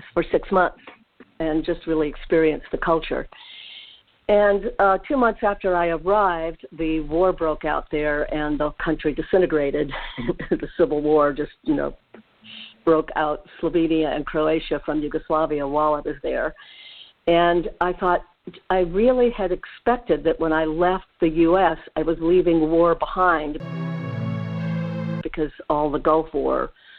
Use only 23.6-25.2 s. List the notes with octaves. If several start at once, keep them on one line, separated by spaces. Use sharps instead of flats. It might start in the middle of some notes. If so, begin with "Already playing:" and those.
Already playing: C3 E3 C#5
A2 E3
A2 E3 C5